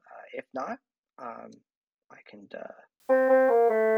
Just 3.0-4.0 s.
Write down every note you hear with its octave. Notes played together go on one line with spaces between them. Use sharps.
C4
C4
A#3
A3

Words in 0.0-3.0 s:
Uh, if not, um, I can uh,